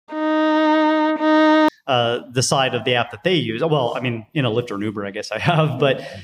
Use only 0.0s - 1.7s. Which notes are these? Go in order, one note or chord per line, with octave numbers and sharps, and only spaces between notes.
D#4
D#4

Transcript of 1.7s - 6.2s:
uh, the side of the app that they use. Well, I mean, in a Lyft or an Uber, I guess I have, but